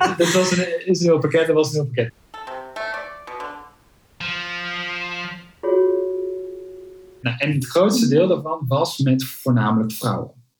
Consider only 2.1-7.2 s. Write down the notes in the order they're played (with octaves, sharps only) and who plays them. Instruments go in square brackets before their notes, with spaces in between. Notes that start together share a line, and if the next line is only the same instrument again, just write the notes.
[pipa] A4
C3
A3
D5
B2
D3
[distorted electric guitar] F3
[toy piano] F4 F#4 G#4 C#5